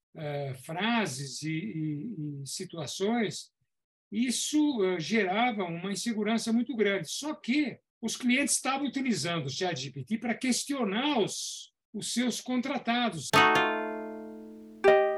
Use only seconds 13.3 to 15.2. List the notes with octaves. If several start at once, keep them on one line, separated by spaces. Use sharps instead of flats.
A3 D#4 F#4
F4
G4 D#5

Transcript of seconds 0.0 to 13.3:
eh, frases e, situações. Isso eh, gerava uma insegurança muito grande. Só que os clientes estavam utilizando o ChatGPT para questionar os, os seus contratados, os